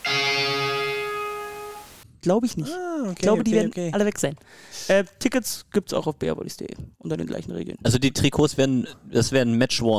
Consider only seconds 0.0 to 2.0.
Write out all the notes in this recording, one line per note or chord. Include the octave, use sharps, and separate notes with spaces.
G#4 F5